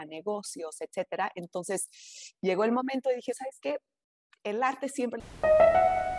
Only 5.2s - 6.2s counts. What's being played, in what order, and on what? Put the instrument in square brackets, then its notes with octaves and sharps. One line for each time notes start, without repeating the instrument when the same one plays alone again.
[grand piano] D#5
E5
F#5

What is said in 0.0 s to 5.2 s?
negocios, etcétera. Entonces llegó el momento y dije, ¿sabes qué? El arte siempre